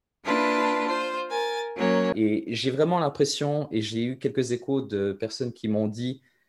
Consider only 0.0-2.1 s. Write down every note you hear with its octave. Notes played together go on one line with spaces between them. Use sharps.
A#3 D4 E4 F4 B4 A5
F4 C5
A#4 G#5 A6
F#3 A#3 C#4 C#5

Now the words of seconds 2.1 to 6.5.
Et j'ai vraiment l'impression, et j'ai eu quelques échos de personnes qui m'ont dit